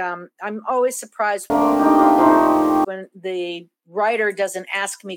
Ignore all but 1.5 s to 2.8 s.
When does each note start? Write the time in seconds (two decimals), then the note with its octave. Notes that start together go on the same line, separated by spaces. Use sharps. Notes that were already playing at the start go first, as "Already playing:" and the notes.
Already playing: D3 F3 A3 A#3 D4
1.61 C4
1.79 D#4 G4
1.98 D4 F4
2.18 A#2 F3 A3 C4 D#4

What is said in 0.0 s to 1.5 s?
um, I'm always surprised